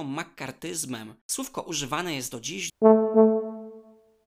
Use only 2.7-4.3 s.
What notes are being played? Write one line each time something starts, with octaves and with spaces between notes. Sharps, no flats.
A3
A3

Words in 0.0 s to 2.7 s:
makartyzmem. Słówko używane jest do dziś